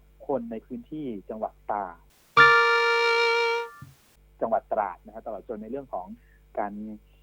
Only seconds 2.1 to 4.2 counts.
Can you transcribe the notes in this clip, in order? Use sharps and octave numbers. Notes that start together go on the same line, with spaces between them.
A#4 D6 F6 A6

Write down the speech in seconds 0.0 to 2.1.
คนในพื้นที่จังหวัดตา